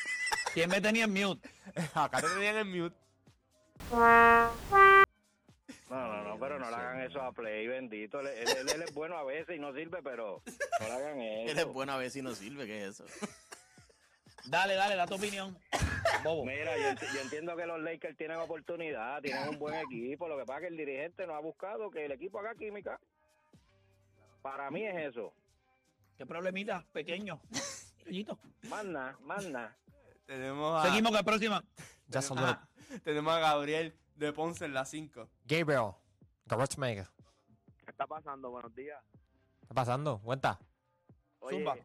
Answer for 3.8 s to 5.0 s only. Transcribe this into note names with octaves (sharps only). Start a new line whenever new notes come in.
A#3
G4